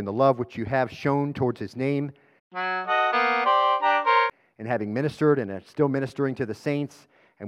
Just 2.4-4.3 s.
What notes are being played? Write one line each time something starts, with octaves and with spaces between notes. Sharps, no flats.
F#3
F#4 A4 D#5
A#3 B3
G4 C5 D5
D4 G4 A#5
A#4 C5 C#5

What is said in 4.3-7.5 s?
and having ministered and are still ministering to the saints, and